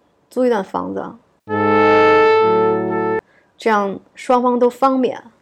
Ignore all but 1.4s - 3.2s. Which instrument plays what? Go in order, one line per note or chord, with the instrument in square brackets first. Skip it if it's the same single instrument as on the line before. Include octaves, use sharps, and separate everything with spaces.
[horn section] G#2 G#3 A4
A2 F#3
A4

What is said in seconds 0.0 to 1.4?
租一段房子，